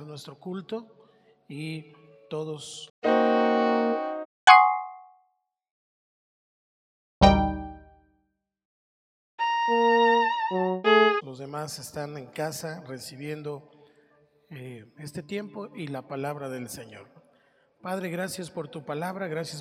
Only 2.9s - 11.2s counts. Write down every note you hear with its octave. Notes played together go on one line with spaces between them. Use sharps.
A#3 C#4 D#4 F#4 C5 G5
F#5 G#5 C6 C#6 D#6 C7
A1 D2 G3 D#4 G5
A#5
A#3
F#3
A3 G#4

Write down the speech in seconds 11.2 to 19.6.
los demás están en casa recibiendo eh, este tiempo y la palabra del Señor. Padre, gracias por tu palabra, gracias